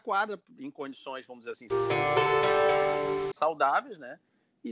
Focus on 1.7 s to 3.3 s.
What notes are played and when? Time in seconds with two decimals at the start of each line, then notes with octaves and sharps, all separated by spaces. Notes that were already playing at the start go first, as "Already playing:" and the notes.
Already playing: A#2 G4
1.90 D3
2.16 D3 A4
2.43 G3
2.69 D3